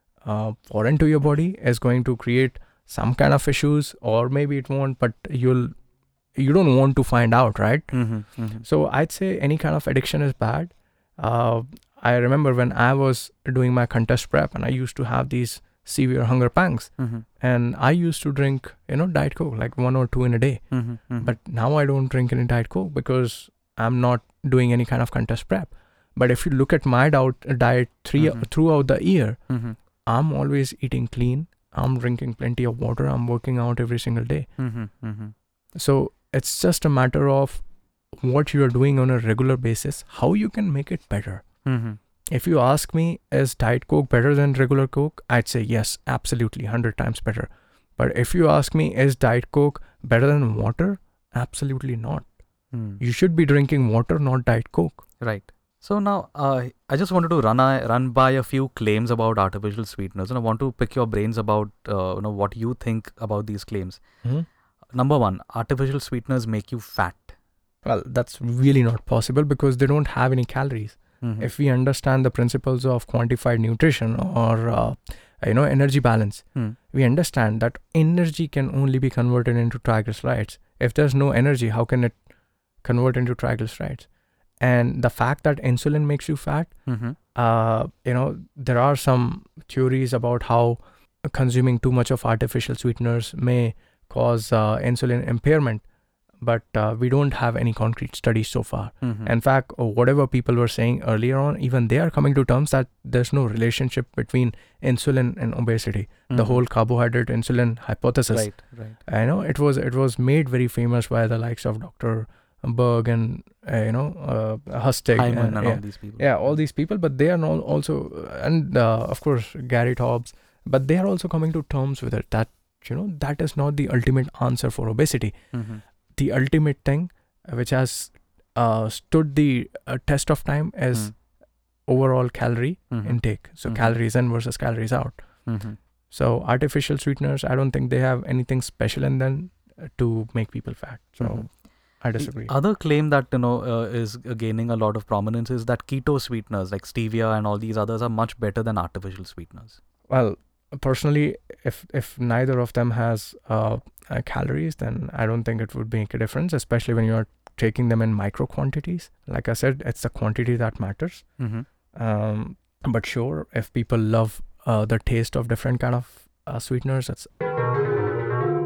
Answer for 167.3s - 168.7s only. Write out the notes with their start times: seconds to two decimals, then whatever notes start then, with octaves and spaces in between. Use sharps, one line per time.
167.41 D#3 B4
167.57 B2 A#4
167.74 D3 G#4
167.85 A#2
167.91 F#4
167.96 G#2
168.07 A#2
168.15 A#4
168.19 A#2 G#4
168.30 B2 F#4
168.41 D3 F4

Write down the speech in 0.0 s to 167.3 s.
uh, foreign to your body is going to create some kind of issues, or maybe it won't, but you'll you don't want to find out, right? Hmm. Hmm. So I'd say any kind of addiction is bad. Uh, I remember when I was doing my contest prep and I used to have these severe hunger pangs, Hmm. and I used to drink, you know, Diet Coke like one or two in a day. Hmm. But now I don't drink any Diet Coke because I'm not doing any kind of contest prep. But if you look at my diet, diet three, Mhm. throughout the year, Hmm. I'm always eating clean. I'm drinking plenty of water. I'm working out every single day. Hmm. Hmm. So it's just a matter of what you're doing on a regular basis, how you can make it better. Hmm. If you ask me, is Diet Coke better than regular Coke? I'd say yes, absolutely, 100 times better. But if you ask me, is Diet Coke better than water? Absolutely not. Hmm. You should be drinking water, not Diet Coke. Right. So now, uh, I just wanted to run a, run by a few claims about artificial sweeteners, and I want to pick your brains about uh, you know what you think about these claims. Number one, artificial sweeteners make you fat. Well, that's really not possible because they don't have any calories. Mhm. If we understand the principles of quantified nutrition or uh, you know energy balance, Hmm. we understand that energy can only be converted into triglycerides. If there's no energy, how can it convert into triglycerides? And the fact that insulin makes you fat, Mhm. uh, you know, there are some theories about how consuming too much of artificial sweeteners may cause uh, insulin impairment, but uh, we don't have any concrete studies so far. Mhm. In fact, uh, whatever people were saying earlier on, even they are coming to terms that there's no relationship between insulin and obesity. The Mhm. whole carbohydrate insulin hypothesis. right, right. I know it was it was made very famous by the likes of Dr. Berg and uh, you know uh, Lustig and, and yeah, all these people. yeah, all these people, but they are not also and uh, of course Gary Taubes, but they are also coming to terms with it that you know that is not the ultimate answer for obesity Mhm. the ultimate thing uh, which has uh, stood the uh, test of time is Mm. overall calorie Mhm. intake. So Mhm. calories in versus calories out. Mhm. So artificial sweeteners, I don't think they have anything special in them uh, to make people fat. So Mhm. I The disagree. Other claim that you know uh, is uh, gaining a lot of prominence is that keto sweeteners like stevia and all these others are much better than artificial sweeteners. well, personally, if if neither of them has uh, uh, calories, then I don't think it would make a difference, especially when you're taking them in micro quantities. Like I said, it's the quantity that matters. Mm-hmm. um, but sure if people love uh, the taste of different kind of uh, sweeteners it's